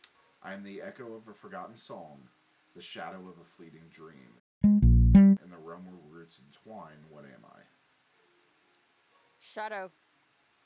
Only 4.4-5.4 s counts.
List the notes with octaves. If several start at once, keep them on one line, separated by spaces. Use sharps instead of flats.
G#3
A#1
G3